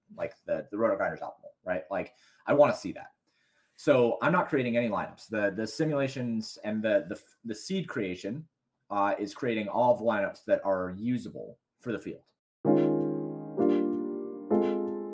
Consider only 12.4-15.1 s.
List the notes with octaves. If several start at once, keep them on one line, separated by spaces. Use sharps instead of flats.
D#3 G#3 C#4 F4
G3 A#3 D4 F4
G#3 C4 F4 A4